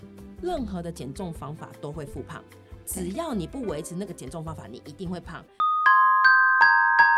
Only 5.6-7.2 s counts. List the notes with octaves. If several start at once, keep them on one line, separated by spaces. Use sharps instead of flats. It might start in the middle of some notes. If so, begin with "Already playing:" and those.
Already playing: D#6
C6 G#6
G6
A#5 G#6
A#5 G#6